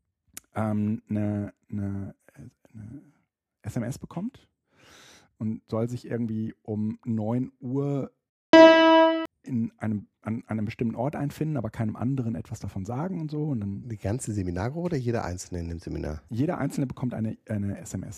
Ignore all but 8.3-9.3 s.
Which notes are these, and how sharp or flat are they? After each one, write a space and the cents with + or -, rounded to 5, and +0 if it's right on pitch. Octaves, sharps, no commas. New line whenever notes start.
E4 -30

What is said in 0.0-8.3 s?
ähm, eine, eine, eine SMS bekommt und soll sich irgendwie um 9 Uhr